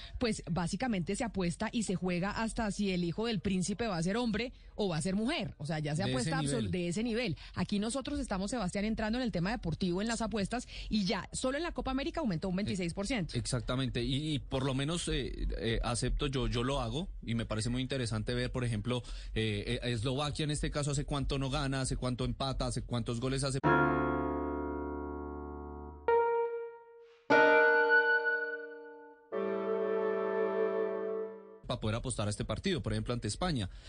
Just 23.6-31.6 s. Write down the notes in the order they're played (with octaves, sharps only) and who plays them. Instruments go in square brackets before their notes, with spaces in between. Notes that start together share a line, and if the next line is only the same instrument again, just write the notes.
[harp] D2 C4 F4 G#6
[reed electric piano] A#4
[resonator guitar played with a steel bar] D4 A#4 D#5 [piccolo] F#6
[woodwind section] A2 G3 G4 A4